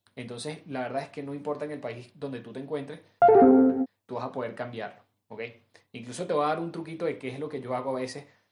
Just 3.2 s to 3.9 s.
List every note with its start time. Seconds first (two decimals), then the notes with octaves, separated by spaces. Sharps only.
3.22 F5
3.29 A4
3.35 G4
3.42 C4